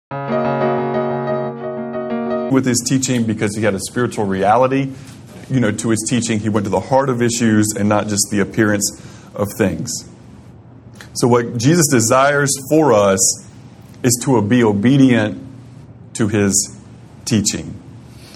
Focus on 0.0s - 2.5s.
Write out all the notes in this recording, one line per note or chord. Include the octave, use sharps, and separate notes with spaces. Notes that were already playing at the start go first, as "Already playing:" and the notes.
C#3
A#3 F#4 D#5
C#3
A#3 F#4 D#5
C#3
A#3 F#4 D#5
C#3
A#3 F#4 D#5
A#3
F#4 D#5
A#3
F#4 D#5
A#3
F#4 D#5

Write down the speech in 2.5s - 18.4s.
with his teaching because he had a spiritual reality, you know, to his teaching. He went to the heart of issues and not just the appearance of things. So what Jesus desires for us is to be obedient to his teaching.